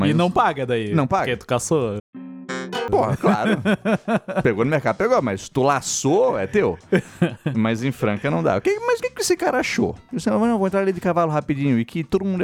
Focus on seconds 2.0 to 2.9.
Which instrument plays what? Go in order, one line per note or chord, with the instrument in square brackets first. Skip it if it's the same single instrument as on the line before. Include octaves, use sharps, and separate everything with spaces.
[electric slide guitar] F#3 C4
[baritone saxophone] C3 [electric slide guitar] F#3 F4 G#4
[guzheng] A#3 B3 B4 [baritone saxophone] G4 [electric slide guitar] A4